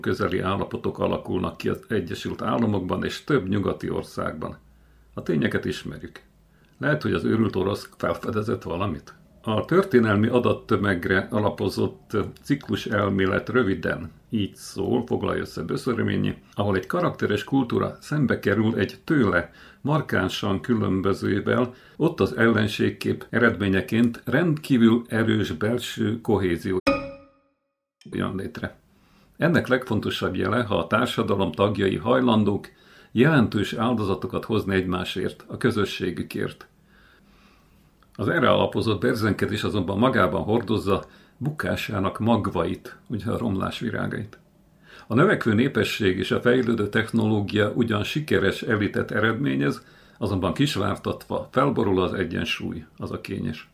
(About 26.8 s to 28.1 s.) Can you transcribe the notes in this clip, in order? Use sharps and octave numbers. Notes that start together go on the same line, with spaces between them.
C#4 D#6